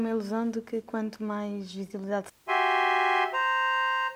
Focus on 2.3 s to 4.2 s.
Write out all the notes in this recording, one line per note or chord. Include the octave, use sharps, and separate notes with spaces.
F#4 G4 E5 G#5 C6
C5 A#5